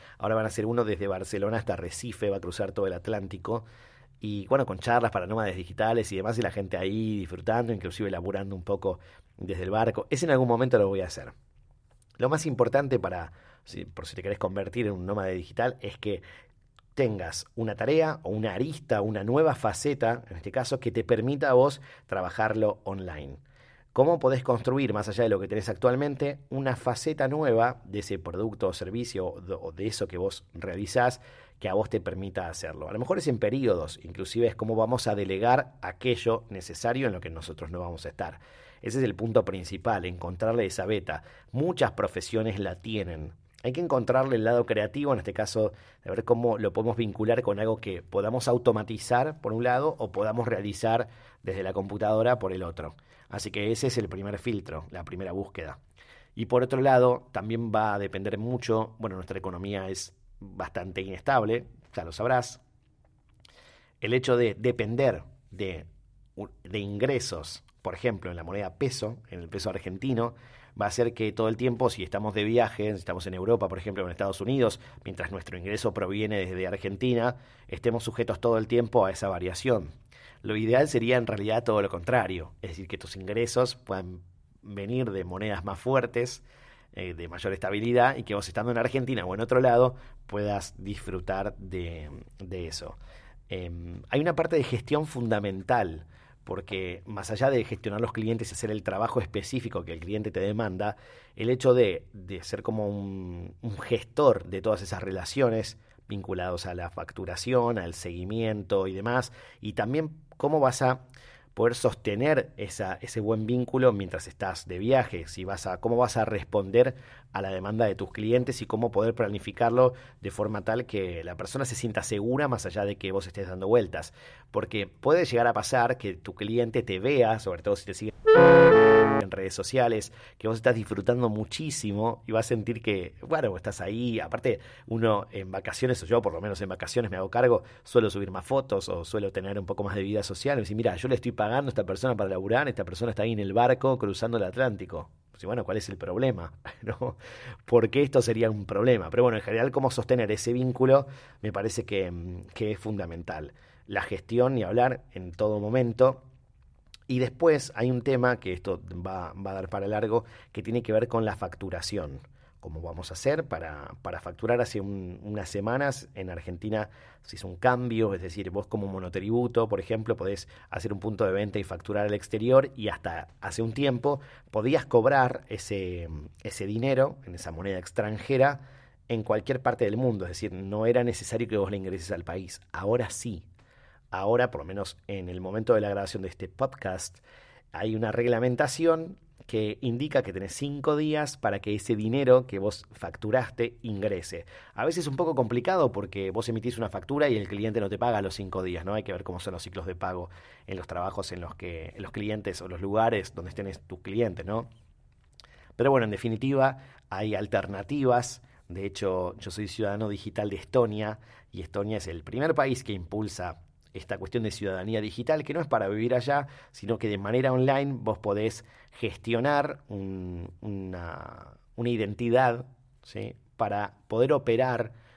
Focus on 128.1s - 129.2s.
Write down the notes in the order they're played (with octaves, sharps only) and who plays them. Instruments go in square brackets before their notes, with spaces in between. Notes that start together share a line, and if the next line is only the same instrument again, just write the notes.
[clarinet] A4
[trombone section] C#3 F3 [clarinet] B4
[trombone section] A2 C#3 [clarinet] A4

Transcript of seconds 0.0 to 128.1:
Ahora van a ser uno desde Barcelona hasta Recife, va a cruzar todo el Atlántico. Y bueno, con charlas para nómades digitales y demás, y la gente ahí disfrutando, inclusive laburando un poco desde el barco. Ese en algún momento lo voy a hacer. Lo más importante para, por si te querés convertir en un nómade digital, es que tengas una tarea o una arista, una nueva faceta, en este caso, que te permita a vos trabajarlo online. ¿Cómo podés construir, más allá de lo que tenés actualmente, una faceta nueva de ese producto o servicio o de eso que vos realizás que a vos te permita hacerlo? A lo mejor es en periodos, inclusive es cómo vamos a delegar aquello necesario en lo que nosotros no vamos a estar. Ese es el punto principal, encontrarle esa beta. Muchas profesiones la tienen, hay que encontrarle el lado creativo, en este caso, de ver cómo lo podemos vincular con algo que podamos automatizar por un lado o podamos realizar desde la computadora por el otro. Así que ese es el primer filtro, la primera búsqueda. Y por otro lado, también va a depender mucho, bueno, nuestra economía es bastante inestable, ya lo sabrás. El hecho de depender de, de ingresos, por ejemplo, en la moneda peso, en el peso argentino, va a ser que todo el tiempo, si estamos de viaje, si estamos en Europa, por ejemplo, en Estados Unidos, mientras nuestro ingreso proviene desde Argentina, estemos sujetos todo el tiempo a esa variación. Lo ideal sería en realidad todo lo contrario, es decir, que tus ingresos puedan venir de monedas más fuertes, eh, de mayor estabilidad, y que vos estando en Argentina o en otro lado puedas disfrutar de, eso. Em, hay una parte de gestión fundamental porque más allá de gestionar los clientes y hacer el trabajo específico que el cliente te demanda, el hecho de, ser como un, un, gestor de todas esas relaciones vinculados a la facturación, al seguimiento y demás, y también cómo vas a poder sostener ese buen vínculo mientras estás de viaje, si vas a, cómo vas a responder a la demanda de tus clientes y cómo poder planificarlo de forma tal que la persona se sienta segura más allá de que vos estés dando vueltas. Porque puede llegar a pasar que tu cliente te vea, sobre todo si te sigue